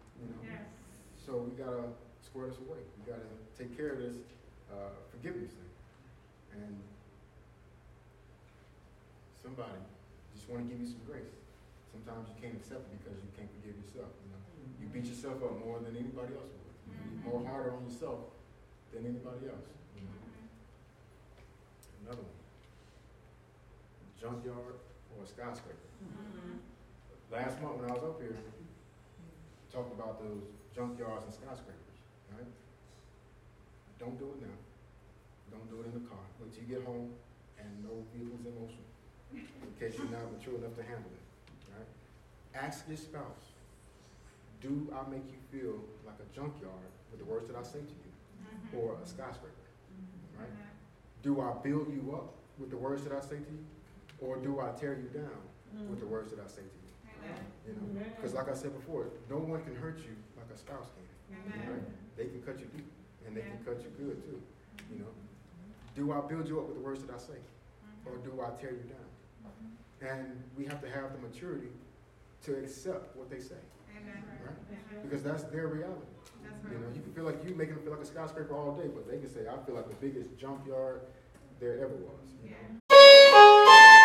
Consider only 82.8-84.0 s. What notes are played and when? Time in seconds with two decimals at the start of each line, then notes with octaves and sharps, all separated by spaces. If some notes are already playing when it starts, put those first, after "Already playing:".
82.91 C#5 C#6
83.34 G#4
83.67 A5 C6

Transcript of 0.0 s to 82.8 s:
you know. Yes. So we got to square this away. We got to take care of this uh, forgiveness thing. And somebody just want to give you some grace. Sometimes you can't accept it because you can't forgive yourself. You know, mm-hmm. you beat yourself up more than anybody else would. You're more harder on yourself than anybody else. Another one. Junkyard or a skyscraper. Mm-hmm. Last month when I was up here, talked about those junkyards and skyscrapers, right? Don't do it now. Don't do it in the car. Wait till you get home and no vehicles in motion, in case you're not mature enough to handle it, right? Ask your spouse, do I make you feel like a junkyard with the words that I say to you, mm-hmm. or a skyscraper, mm-hmm. right? Do I build you up with the words that I say to you, or do I tear you down with the words that I say to you? You know, because like I said before, no one can hurt you like a spouse can. Right? They can cut you deep. and they can cut you good too, you know. Do I build you up with the words that I say, Mhm. or do I tear you down? Mhm. And we have to have the maturity to accept what they say, Amen. Right? Because that's their reality. That's You know, you can feel like you making them feel like a skyscraper all day, but they can say, I feel like the biggest junkyard there ever was. You know?